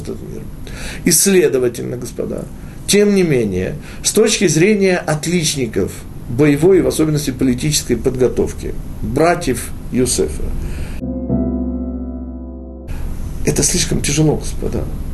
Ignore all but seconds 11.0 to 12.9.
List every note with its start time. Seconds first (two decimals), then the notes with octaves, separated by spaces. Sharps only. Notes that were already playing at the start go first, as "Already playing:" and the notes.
Already playing: C2 C3 F3 B3 C5
11.29 C2 C3 F3 B3 E5